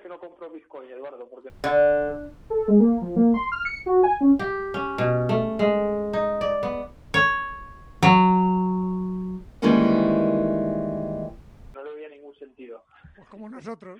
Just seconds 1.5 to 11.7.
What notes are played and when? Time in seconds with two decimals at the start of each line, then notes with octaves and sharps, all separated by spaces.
1.64 D3
2.50 A4
2.68 G#3
2.80 A#3
3.01 F3
3.16 A#3
3.34 C6
3.52 F6
3.65 C#7
3.86 F#4
4.03 G#5
4.21 C#4
4.39 G4
4.74 C#4
4.98 B2
5.29 A3
5.59 G#3
6.13 D#4
6.41 D5
6.63 B3
7.14 C#5
8.03 F#3
9.62 D#3 E3 G3 G#3 A#3 C#4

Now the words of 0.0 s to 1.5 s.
que no compró Bitcoin, Eduardo, porque